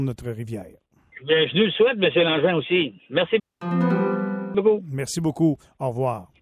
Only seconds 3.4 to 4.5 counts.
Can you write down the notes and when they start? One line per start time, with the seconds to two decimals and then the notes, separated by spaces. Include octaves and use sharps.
3.61 F3
3.71 C4
3.81 B3
3.90 G3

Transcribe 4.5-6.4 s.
beaucoup. Merci beaucoup. Au revoir.